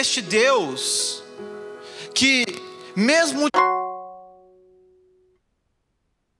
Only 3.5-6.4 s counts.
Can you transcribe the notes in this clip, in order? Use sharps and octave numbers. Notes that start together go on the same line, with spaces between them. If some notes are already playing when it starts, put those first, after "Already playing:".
F#3 F#4 C6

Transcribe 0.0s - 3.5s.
este Deus que, mesmo